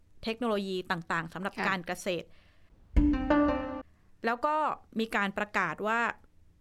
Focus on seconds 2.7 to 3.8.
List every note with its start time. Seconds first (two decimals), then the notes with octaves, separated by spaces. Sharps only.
2.96 D4
3.13 C4
3.30 D4
3.48 C4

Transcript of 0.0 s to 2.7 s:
เทคโนโลยีต่างๆสำหรับค่ะการเกษตร